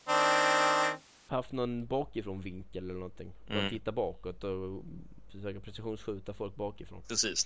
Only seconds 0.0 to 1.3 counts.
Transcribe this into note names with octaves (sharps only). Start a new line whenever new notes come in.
D#3 C4 D4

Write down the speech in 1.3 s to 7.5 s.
haft någon bakifrån vinkel eller någonting. Bara Mm. titta bakåt och försöka precisionsskjuta folk bakifrån. Precis,